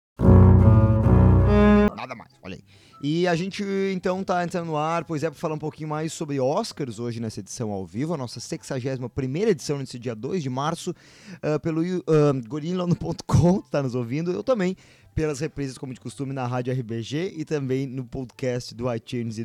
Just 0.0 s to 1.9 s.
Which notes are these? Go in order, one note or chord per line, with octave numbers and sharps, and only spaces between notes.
F#1 B1
A2
B1 F#2
G#3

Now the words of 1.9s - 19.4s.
E nada mais, olha aí. E a gente então tá entrando no ar, pois é, para falar um pouquinho mais sobre Oscars hoje nessa edição ao vivo, a nossa 61 edição nesse dia 2 de março, uh, pelo uh, gorilano.com, tá nos ouvindo, eu também, pelas reprises, como de costume, na Rádio RBG e também no podcast do iTunes e